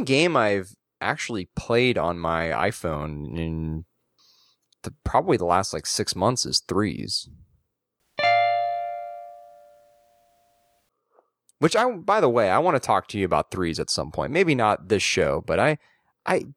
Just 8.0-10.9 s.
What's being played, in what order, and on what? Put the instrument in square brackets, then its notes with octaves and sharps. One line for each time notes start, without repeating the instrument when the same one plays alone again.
[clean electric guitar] D5 F5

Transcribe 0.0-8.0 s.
game I've actually played on my iPhone in the, probably the last like six months is threes.